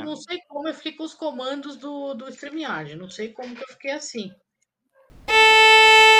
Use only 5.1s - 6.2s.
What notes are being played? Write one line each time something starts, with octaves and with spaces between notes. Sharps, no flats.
A4